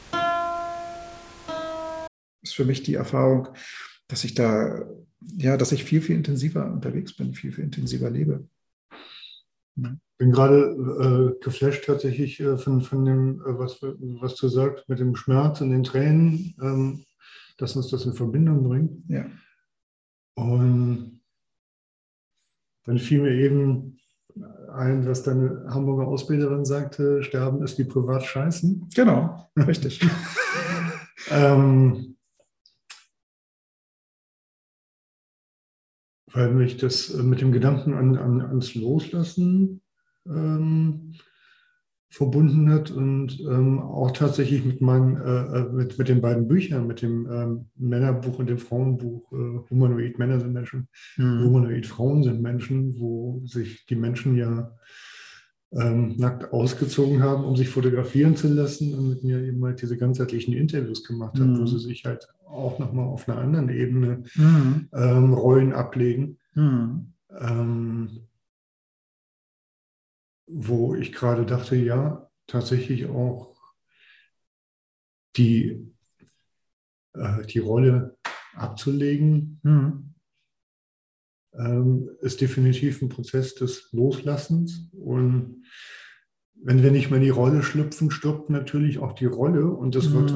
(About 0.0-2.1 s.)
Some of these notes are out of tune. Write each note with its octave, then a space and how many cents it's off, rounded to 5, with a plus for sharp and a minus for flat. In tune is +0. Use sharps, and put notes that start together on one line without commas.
F4 -30
E4 -40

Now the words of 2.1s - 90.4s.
ist für mich die Erfahrung, dass ich da, ja, dass ich viel, viel intensiver unterwegs bin, viel, viel intensiver lebe. bin gerade äh, geflasht tatsächlich äh, von, von dem, äh, was, was du sagst, mit dem Schmerz und den Tränen, ähm, dass uns das in Verbindung bringt. Ja. Und dann fiel mir eben ein, was deine Hamburger Ausbilderin sagte, Sterben ist wie privat scheißen. Genau, richtig. Ähm, weil mich das äh, mit dem Gedanken an, an, ans Loslassen ähm, verbunden hat und ähm, auch tatsächlich mit meinen, äh, äh, mit, mit den beiden Büchern, mit dem ähm, Männerbuch und dem Frauenbuch, äh, Humanoid Männer sind Menschen, Mhm. Humanoid Frauen sind Menschen, wo sich die Menschen ja ähm, nackt ausgezogen haben, um sich fotografieren zu lassen und mit mir eben halt diese ganzheitlichen Interviews gemacht haben, Mhm. wo sie sich halt auch nochmal auf einer anderen Ebene Mhm. ähm, Rollen ablegen. Mhm. Ähm, wo ich gerade dachte, ja, tatsächlich auch die, äh, die Rolle abzulegen, Mhm. Ähm, ist definitiv ein Prozess des Loslassens. Und wenn wir nicht mehr in die Rolle schlüpfen, stirbt natürlich auch die Rolle und es wird Mhm.